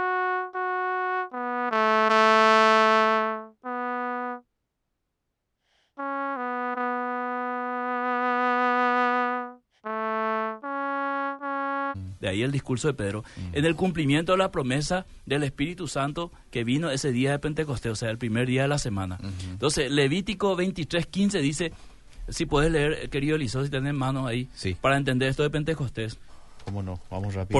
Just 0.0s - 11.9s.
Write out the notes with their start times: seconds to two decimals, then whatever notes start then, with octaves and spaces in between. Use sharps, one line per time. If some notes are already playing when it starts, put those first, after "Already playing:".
Already playing: F#4
0.55 F#4
1.32 B3
1.71 A3
2.10 A3
3.65 B3
5.98 C#4
6.37 B3
6.76 B3
9.86 A3
10.64 C#4
11.41 C#4